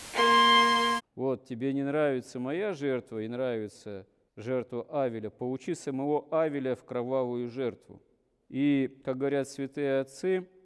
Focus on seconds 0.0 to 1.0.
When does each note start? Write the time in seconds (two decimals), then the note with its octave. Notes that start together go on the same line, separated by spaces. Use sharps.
0.14 A#3 C6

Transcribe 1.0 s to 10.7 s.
Вот, тебе не нравится моя жертва и нравится жертва Авеля, поучи самого Авеля в кровавую жертву. И, как говорят святые отцы,